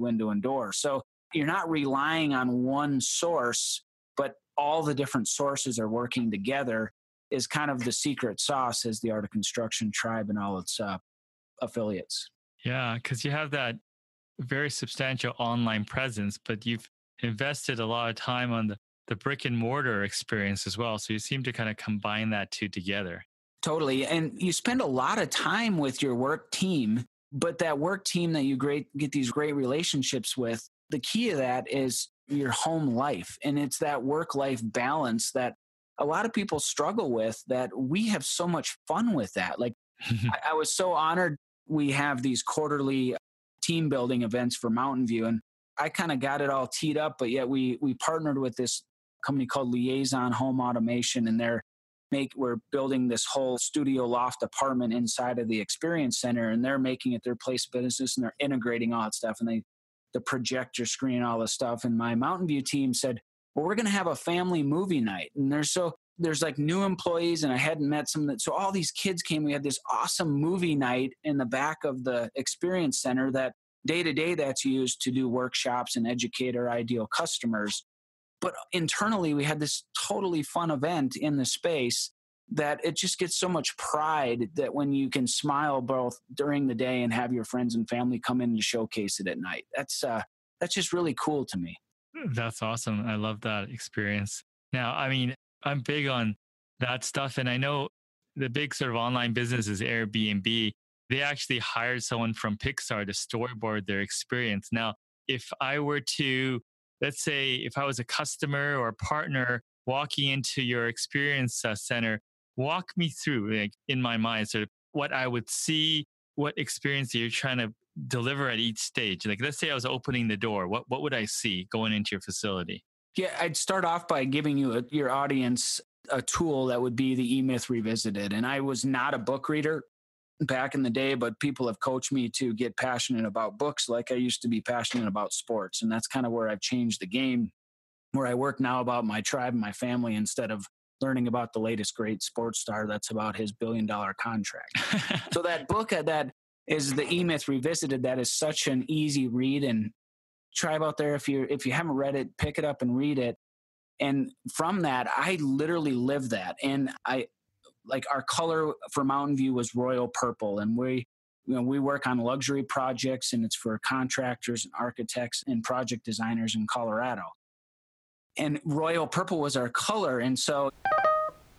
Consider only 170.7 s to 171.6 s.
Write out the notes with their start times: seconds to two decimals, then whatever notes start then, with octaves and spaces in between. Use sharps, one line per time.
170.85 G5
170.92 D#5
170.98 G5
171.04 D#5